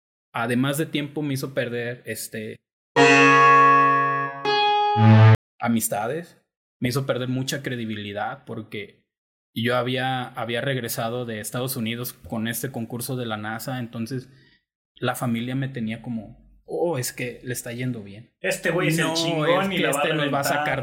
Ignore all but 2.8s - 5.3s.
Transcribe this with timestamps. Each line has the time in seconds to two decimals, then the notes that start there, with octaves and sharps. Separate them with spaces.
2.96 C#3 C#4 A#4
4.45 G#4
4.95 A2